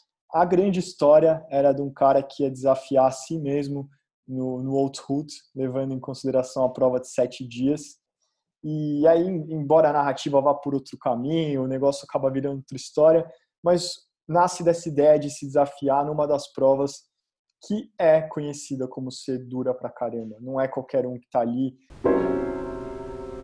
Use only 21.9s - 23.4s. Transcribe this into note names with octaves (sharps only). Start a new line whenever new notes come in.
C3 F#3 C#4 E4 C5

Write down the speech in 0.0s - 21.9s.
A grande história era de um cara que ia desafiar a si mesmo no, no Walt Hood, levando em consideração a prova de sete dias. E aí, embora a narrativa vá por outro caminho, o negócio acaba virando outra história, mas nasce dessa ideia de se desafiar numa das provas que é conhecida como ser dura pra caramba. Não é qualquer um que está ali